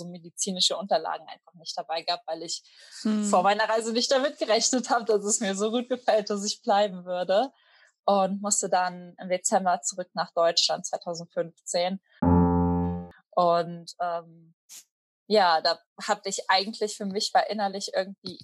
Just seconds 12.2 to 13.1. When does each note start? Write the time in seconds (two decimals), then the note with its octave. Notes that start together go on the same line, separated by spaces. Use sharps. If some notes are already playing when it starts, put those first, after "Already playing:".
12.22 F2